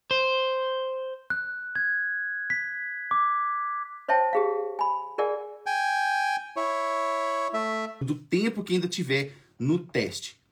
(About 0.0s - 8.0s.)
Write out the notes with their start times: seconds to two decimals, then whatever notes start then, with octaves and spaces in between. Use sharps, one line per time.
0.11 C5
1.30 F#6
1.76 G#6
2.50 B6
3.11 D6
4.08 C5 C#5 E5 G5 A5
4.33 G4 G#4 F5
4.79 G#5 B5
5.18 G#4 A#4 D5 F#5 G#5
5.66 G5 G#5
6.57 E4 C#5
7.54 A3 E5